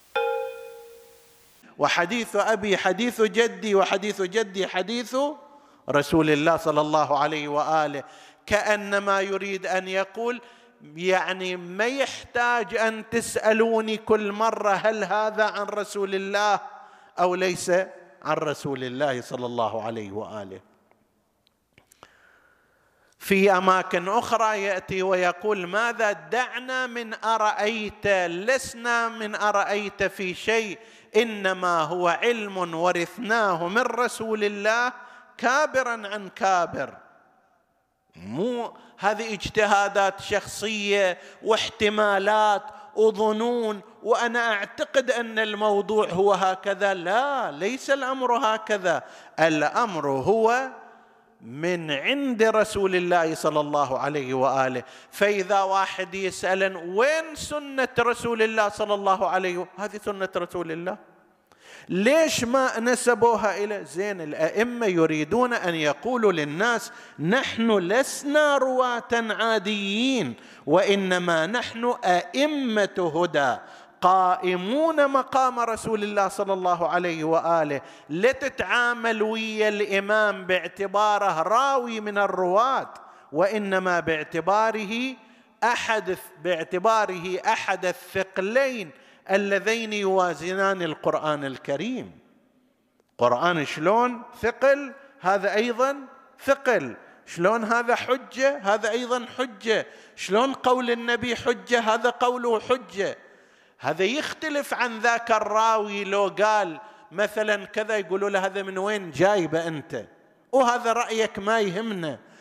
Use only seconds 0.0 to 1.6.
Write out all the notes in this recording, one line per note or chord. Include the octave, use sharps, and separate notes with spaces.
A#4 C5 G#5 F6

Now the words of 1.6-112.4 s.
وحديث أبي حديث جدي وحديث جدي حديث رسول الله صلى الله عليه وآله. كأنما يريد أن يقول يعني ما يحتاج أن تسألوني كل مرة هل هذا عن رسول الله أو ليس عن رسول الله صلى الله عليه وآله. في أماكن أخرى يأتي ويقول ماذا دعنا من أرأيت لسنا من أرأيت في شيء؟ إنما هو علم ورثناه من رسول الله كابرا عن كابر. مو هذه اجتهادات شخصية واحتمالات وظنون وأنا أعتقد أن الموضوع هو هكذا. لا ليس الأمر هكذا. الأمر هو من عند رسول الله صلى الله عليه وآله. فإذا واحد يسأل وين سنة رسول الله صلى الله عليه هذه سنة رسول الله. ليش ما نسبوها إلى؟ زين الأئمة يريدون أن يقولوا للناس نحن لسنا رواة عاديين وإنما نحن أئمة هدى. قائمون مقام رسول الله صلى الله عليه وآله. لا تتعامل ويا الإمام باعتباره راوي من الرواة وإنما باعتباره احد باعتباره أحد الثقلين اللذين يوازنان القرآن الكريم. قرآن شلون؟ ثقل هذا أيضا ثقل. شلون هذا حجة؟ هذا أيضا حجة. شلون قول النبي حجة؟ هذا قوله حجة. هذا يختلف عن ذاك الراوي لو قال مثلا كذا يقولوا له هذا من وين جايبه أنت؟ وهذا رأيك ما يهمنا.